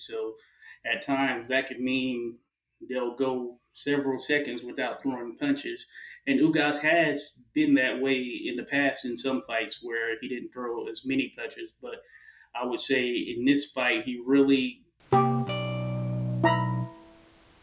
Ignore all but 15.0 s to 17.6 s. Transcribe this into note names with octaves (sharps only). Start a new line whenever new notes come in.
C3 A#3 G4
B1 D5
E4 A#5 B5